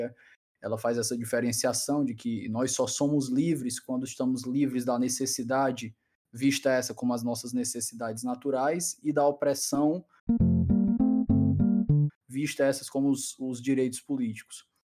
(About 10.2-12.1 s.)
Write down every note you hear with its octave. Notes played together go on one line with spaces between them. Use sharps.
A#3
F2 C3 F3 A3
G3 A#3
A#3
A3 C4
G2 D3 A3 C4
G3 A#3
D3